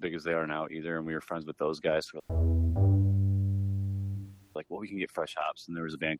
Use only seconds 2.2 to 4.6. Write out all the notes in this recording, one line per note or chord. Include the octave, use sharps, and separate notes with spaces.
E2
G2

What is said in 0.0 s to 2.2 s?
big as they are now either. And we were friends with those guys. So we're